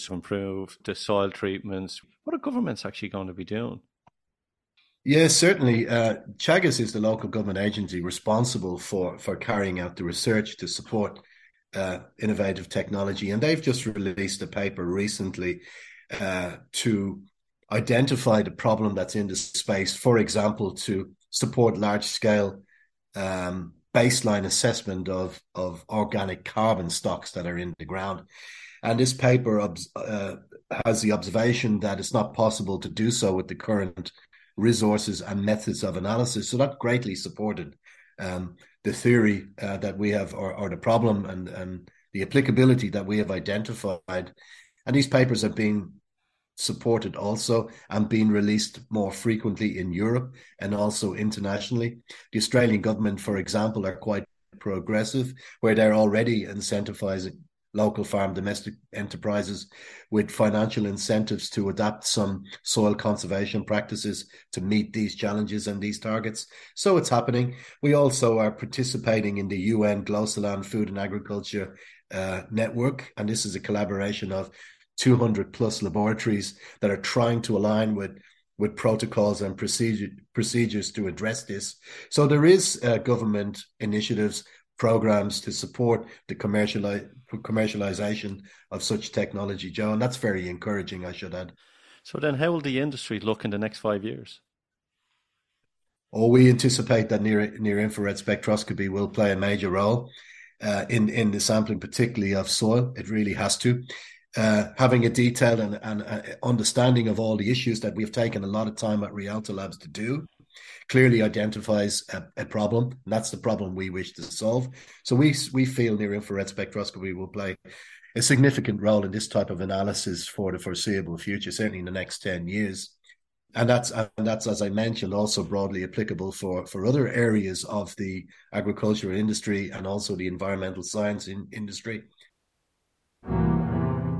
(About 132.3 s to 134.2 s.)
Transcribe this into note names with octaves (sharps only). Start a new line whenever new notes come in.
C2 A2 C3 E3 F#3 A#3
E2 C3 E3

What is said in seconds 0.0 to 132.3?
improve the soil treatments? What are governments actually going to be doing? Yes, certainly. Uh, Teagasc is the local government agency responsible for for carrying out the research to support uh, innovative technology, and they've just released a paper recently uh, to identify the problem that's in the space, for example, to support large scale um, baseline assessment of of organic carbon stocks that are in the ground. And this paper uh, has the observation that it's not possible to do so with the current resources and methods of analysis. So that greatly supported um, the theory uh, that we have, or, or the problem and, and the applicability that we have identified. And these papers have been supported also and being released more frequently in Europe and also internationally. The Australian government, for example, are quite progressive, where they're already incentivizing local farm domestic enterprises with financial incentives to adapt some soil conservation practices to meet these challenges and these targets. So it's happening. We also are participating in the UN GLOSOLAN Food and Agriculture uh, Network, and this is a collaboration of 200 plus laboratories that are trying to align with with protocols and procedure, procedures to address this. So there is uh, government initiatives, programs to support the commerciali- commercialization of such technology, Joe, and that's very encouraging, I should add. So then how will the industry look in the next five years? Oh, we anticipate that near near infrared spectroscopy will play a major role uh, in in the sampling, particularly of soil. It really has to. Uh, having a detailed and, and uh, understanding of all the issues that we've taken a lot of time at Rialto Labs to do clearly identifies a, a, problem. And that's the problem we wish to solve. So we we feel near infrared spectroscopy will play a significant role in this type of analysis for the foreseeable future, certainly in the next 10 years. And that's and that's as I mentioned also broadly applicable for for other areas of the agricultural industry and also the environmental science in, industry